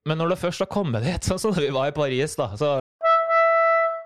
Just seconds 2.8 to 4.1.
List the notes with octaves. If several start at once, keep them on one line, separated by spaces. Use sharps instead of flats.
E5
E5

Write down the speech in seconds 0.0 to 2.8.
Men når du først har kommet dit, sånn som vi var i Paris da, så